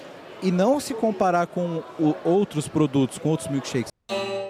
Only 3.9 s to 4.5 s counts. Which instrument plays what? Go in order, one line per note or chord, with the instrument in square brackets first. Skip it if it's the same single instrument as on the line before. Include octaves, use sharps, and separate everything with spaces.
[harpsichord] A#2 G3 A#3